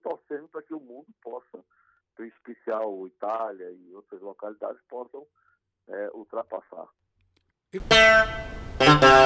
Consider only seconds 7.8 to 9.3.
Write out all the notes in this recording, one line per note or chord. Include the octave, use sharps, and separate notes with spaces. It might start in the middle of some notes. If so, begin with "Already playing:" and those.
A3
C3
D3
C3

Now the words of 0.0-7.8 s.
torcendo para que o mundo possa, em especial Itália e outras localidades, possam é, ultrapassar. E